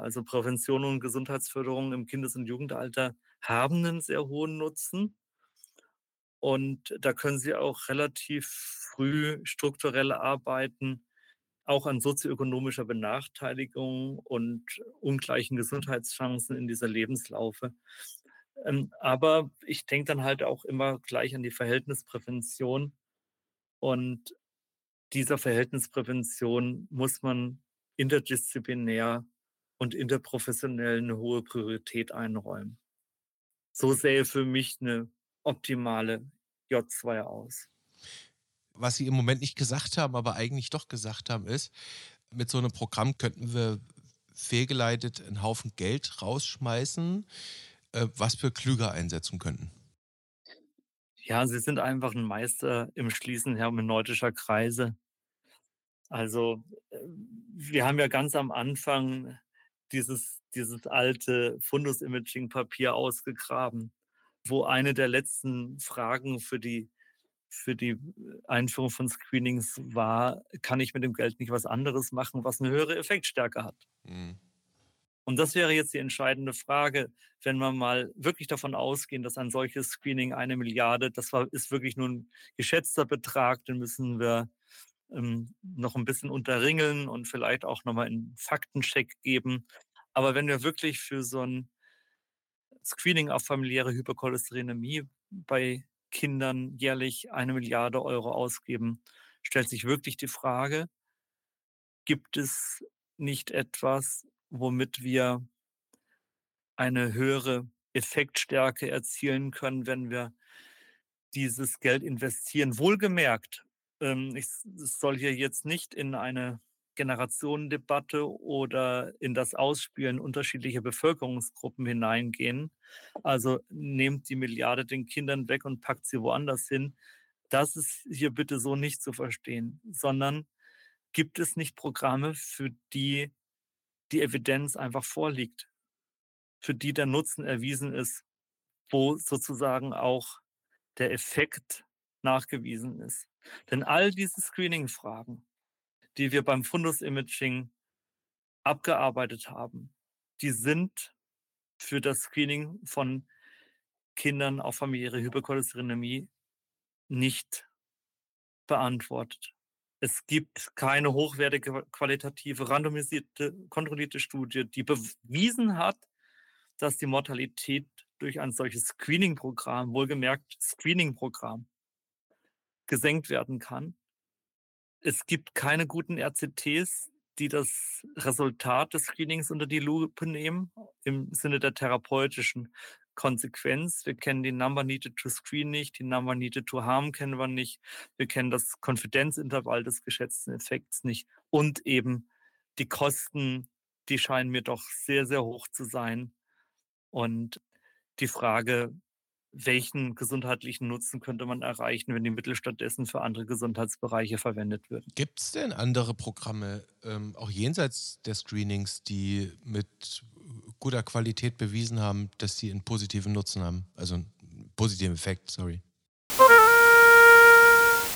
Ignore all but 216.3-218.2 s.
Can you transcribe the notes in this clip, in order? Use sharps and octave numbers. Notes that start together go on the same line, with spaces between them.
C5
A#4
A4
A#4